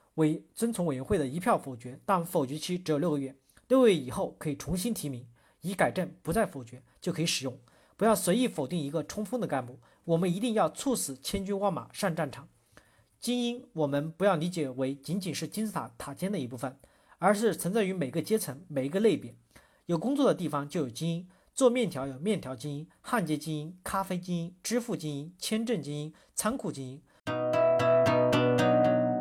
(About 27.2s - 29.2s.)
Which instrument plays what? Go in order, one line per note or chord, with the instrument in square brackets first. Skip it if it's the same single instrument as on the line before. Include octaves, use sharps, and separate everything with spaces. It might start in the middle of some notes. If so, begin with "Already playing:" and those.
[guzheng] B2 D#4
B2 E4
B2 E4
B2 D#4
B2 D4
F#3 D#4
F#3